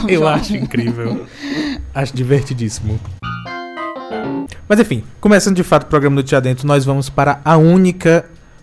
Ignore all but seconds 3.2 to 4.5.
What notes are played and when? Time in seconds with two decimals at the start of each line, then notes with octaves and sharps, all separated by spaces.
3.22 A#1 D6 D#6 F6 F#6
3.45 C4 F4 G6 C7
3.77 E4 D#5 B5 C6
3.96 C4 F4
4.10 A2 G#3 A3 F5 F#5 C7
4.23 C#3 E3 F3 G3 C#4 D4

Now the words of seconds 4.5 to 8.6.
Mas enfim, começando de fato o programa do Tia Dentro, nós vamos para a única.